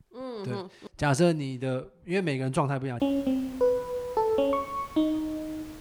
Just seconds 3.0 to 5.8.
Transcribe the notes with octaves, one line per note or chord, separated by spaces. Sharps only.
C#4
C4
B4
A4
C#4
C#6
D#4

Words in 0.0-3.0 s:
嗯对，假设你的，因为每个人状态不一样。